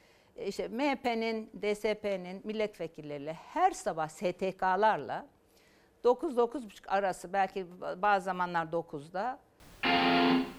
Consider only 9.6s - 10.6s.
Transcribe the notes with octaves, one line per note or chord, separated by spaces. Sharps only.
C4 F4 G#4 A4 F5 G5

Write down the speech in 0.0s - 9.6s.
İşte MHP'nin, DSP'nin milletvekilleriyle her sabah STK'larla 9-9.30 arası belki bazı zamanlar 9'da